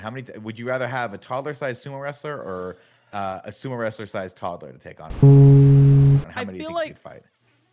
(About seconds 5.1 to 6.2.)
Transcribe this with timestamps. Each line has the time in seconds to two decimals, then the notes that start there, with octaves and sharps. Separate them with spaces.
5.23 C#3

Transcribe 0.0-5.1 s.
How many t- would you rather have a toddler sized sumo wrestler or uh, a sumo wrestler sized toddler to take on?